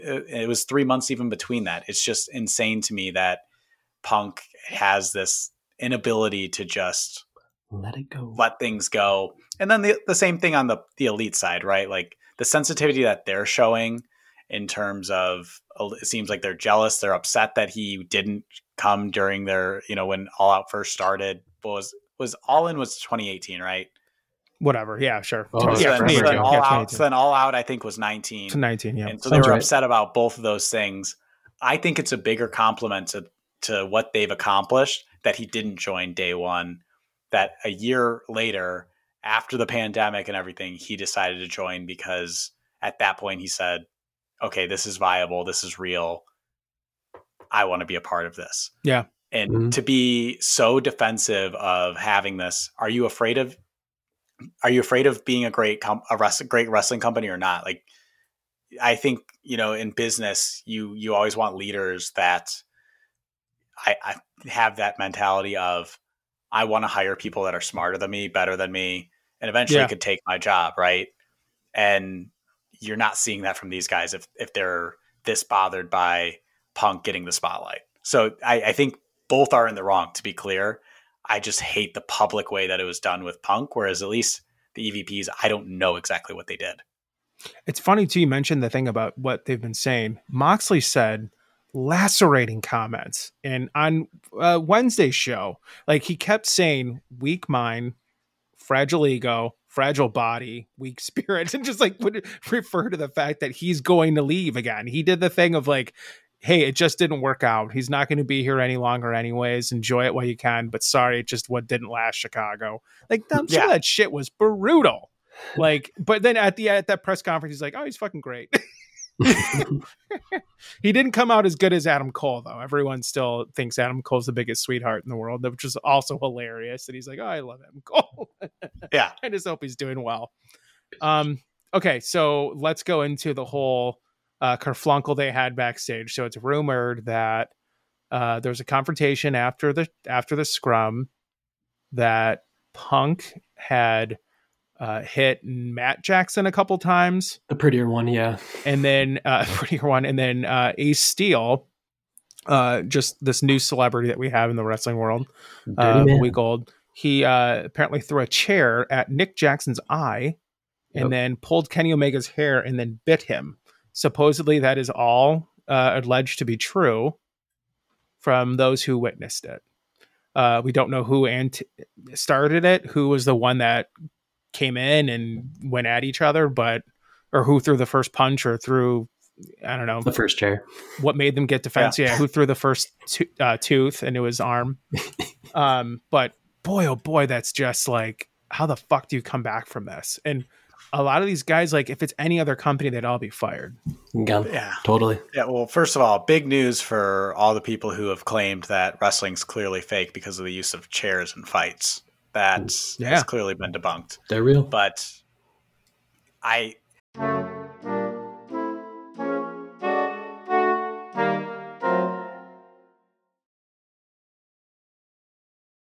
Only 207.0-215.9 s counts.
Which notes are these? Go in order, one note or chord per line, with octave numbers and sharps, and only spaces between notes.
F#2 C#3 F#3 A3
A#2 G3 A#3 D4
A3 C4 E4
F3 A#3 C#4 F4 G#4
G#3 C#4 F#4 A4 D5
A3 D4 F#4
D#3 G3 A#3
F#3 A3 C4 F4 A#4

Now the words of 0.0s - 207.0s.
it it was 3 months even between that. It's just insane to me that Punk has this inability to just Let it go. let things go. And then the the same thing on the the elite side, right? Like the sensitivity that they're showing in terms of it seems like they're jealous, they're upset that he didn't come during their, you know, when All Out first started. What was was All In was 2018, right? Whatever. Yeah, sure. Oh, yeah, yeah, so then, so sure. then Yeah, All Out, so then All Out, I think was 19. to 19, yeah. And so they were right. upset about both of those things. I think it's a bigger compliment to to what they've accomplished that he didn't join day one. That a year later, after the pandemic and everything, he decided to join because at that point he said, "Okay, this is viable. This is real. I want to be a part of this." Yeah. And Mhm. to be so defensive of having this, are you afraid of? Are you afraid of being a great com- a wrest- great wrestling company or not? Like I think you know in business you you always want leaders that I, I have that mentality of I want to hire people that are smarter than me, better than me, and eventually Yeah. could take my job, right? And you're not seeing that from these guys if if they're this bothered by Punk getting the spotlight. So I, I think both are in the wrong. To be clear, I just hate the public way that it was done with Punk. Whereas at least the EVPs, I don't know exactly what they did. It's funny too. You mentioned the thing about what they've been saying. Moxley said lacerating comments, and on uh, Wednesday's show, like he kept saying "weak mind, fragile ego, fragile body, weak spirit," and just like would refer to the fact that he's going to leave again. He did the thing of like. Hey, it just didn't work out. He's not going to be here any longer, anyways. Enjoy it while you can, but sorry, it just what didn't last. Chicago, like some Yeah. of that shit was brutal. Like, but then at the at that press conference, he's like, "Oh, he's fucking great." he didn't come out as good as Adam Cole, though. Everyone still thinks Adam Cole's the biggest sweetheart in the world, which is also hilarious. And he's like, "Oh, I love Adam Cole." Yeah. I just hope he's doing well. Um, okay, so let's go into the whole uh, kerflunkle they had backstage. So it's rumored that uh, there was a confrontation after the after the scrum that Punk had uh, hit Matt Jackson a couple times, The prettier one, yeah. and then uh, prettier one, and then uh, Ace Steel, uh, just this new celebrity that we have in the wrestling world, uh, week old. He uh, apparently threw a chair at Nick Jackson's eye, and Yep. then pulled Kenny Omega's hair and then bit him. Supposedly, that is all uh, alleged to be true from those who witnessed it. Uh, we don't know who ant- started it, who was the one that came in and went at each other, but or who threw the first punch or threw I don't know The first chair. what made them get defensive. Yeah, who threw the first to- uh, tooth into his arm. um, but boy, oh boy, that's just like how the fuck do you come back from this? And a lot of these guys, like if it's any other company, they'd all be fired. Gone. Yeah. Totally. Yeah, well, first of all, big news for all the people who have claimed that wrestling's clearly fake because of the use of chairs in fights. That Yeah. has clearly been debunked. They're real. But I,